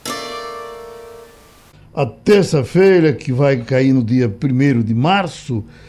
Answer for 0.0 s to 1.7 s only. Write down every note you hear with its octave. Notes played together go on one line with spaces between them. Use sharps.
A3 A#3 D5